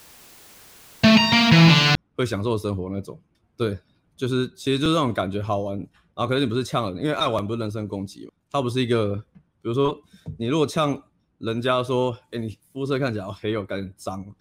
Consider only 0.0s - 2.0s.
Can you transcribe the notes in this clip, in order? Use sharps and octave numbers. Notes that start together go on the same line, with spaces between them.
A3
A#5
A#3
E3
D3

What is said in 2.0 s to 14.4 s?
会享受生活那种，对。就是，其实就是那种感觉好玩，然后可是你不是呛人，因为爱玩不是人身攻击嘛，它不是一个，比如说你如果呛人家说，哎，你肤色看起来好黑哦，感觉脏，